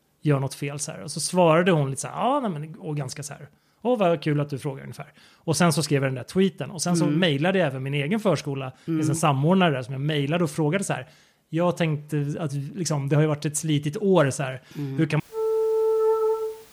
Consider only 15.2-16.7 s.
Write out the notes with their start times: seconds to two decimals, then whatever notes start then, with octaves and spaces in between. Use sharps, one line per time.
15.31 A4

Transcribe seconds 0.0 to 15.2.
gör något fel. Så här. Och så svarade hon lite så här, nej, men, och ganska så här, åh vad kul att du frågar ungefär. Och sen så skrev jag den där tweeten. Och sen så mejlade jag även min egen förskola, mm. en samordnare där som jag mejlade och frågade så här, jag tänkte att liksom, det har ju varit ett slitigt år så här, hur kan